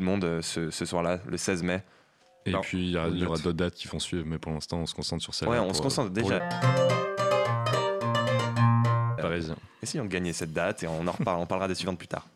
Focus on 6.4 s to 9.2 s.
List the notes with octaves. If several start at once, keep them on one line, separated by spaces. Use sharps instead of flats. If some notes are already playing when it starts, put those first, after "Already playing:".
Already playing: F3
A#4
C3 C5
D5
G3 C5 D#5
G3 D5
G#4 C5
A#2
D#5
G3 A#4 D5
A#2
D5
A#2 C5
A#4 D5
A#2
A#2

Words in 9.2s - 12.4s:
De gagner cette date et on en reparlera, on parlera des suivantes plus tard.